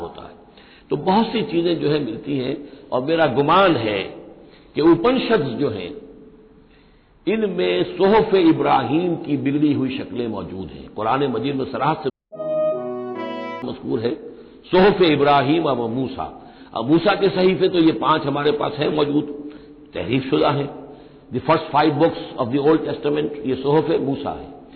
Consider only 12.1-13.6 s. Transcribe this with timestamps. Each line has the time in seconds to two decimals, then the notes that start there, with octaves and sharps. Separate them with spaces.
12.32 E2 D#3 G#3 B3 D#5
12.72 B2 G#3 B3 F#4
13.12 A2 F#3 B3 E4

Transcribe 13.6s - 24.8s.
مذکور ہے، صحف ابراہیم اب موسا اب موسا کے صحیفے تو یہ پانچ ہمارے پاس ہیں موجود، تحریف شدہ ہیں۔ The first five books of the Old Testament, یہ صحف موسا ہے